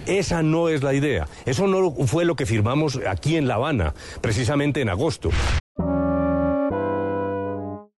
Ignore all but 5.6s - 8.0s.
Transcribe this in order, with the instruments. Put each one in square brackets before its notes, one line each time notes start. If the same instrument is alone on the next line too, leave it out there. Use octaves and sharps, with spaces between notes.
[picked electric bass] D#2 E3 F#3 [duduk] C#4 [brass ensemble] D5
[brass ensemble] E2 E4 C5 [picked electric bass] G2 [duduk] B4
[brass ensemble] G#3